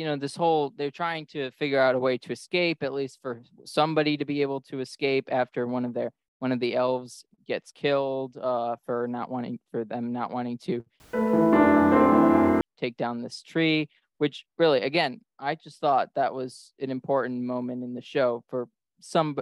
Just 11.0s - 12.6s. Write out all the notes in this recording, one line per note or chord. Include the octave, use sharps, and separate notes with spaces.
A3 B4
E3
F#2 D4
F#2
A3 C4
E3
F#2